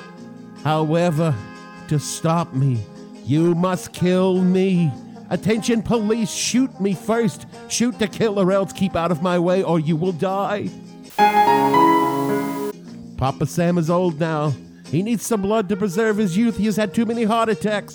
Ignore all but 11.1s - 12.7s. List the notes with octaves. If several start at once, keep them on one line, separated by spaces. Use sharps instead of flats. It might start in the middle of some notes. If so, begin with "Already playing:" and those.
G#3 G#5
G#5
C#3 A#5
E3 B5
C#3
G#3